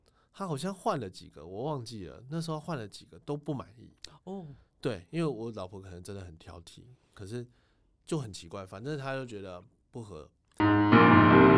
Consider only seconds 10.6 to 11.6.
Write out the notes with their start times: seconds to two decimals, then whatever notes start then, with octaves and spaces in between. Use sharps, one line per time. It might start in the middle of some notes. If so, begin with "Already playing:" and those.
Already playing: G#2
10.92 A#1 A#2
11.11 G#2
11.30 C2 C3